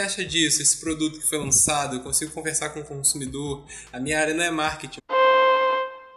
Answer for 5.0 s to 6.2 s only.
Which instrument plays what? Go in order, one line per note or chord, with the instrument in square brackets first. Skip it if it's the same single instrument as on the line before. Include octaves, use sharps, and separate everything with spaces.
[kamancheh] C5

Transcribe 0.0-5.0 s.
acha disso? Esse produto que foi lançado, eu consigo conversar com o consumidor. A minha área não é marketing,